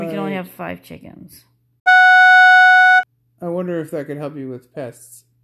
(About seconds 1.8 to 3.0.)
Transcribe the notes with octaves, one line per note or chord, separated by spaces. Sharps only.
F#5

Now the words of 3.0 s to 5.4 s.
I wonder if that could help you with pests,